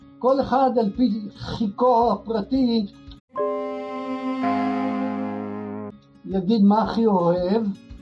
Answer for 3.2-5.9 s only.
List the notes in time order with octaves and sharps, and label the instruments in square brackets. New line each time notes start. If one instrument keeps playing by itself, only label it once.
[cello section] C4 [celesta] G#4 D5 C6
[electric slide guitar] G#2 [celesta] F5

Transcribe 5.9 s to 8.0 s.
יגיד מה הכי אוהב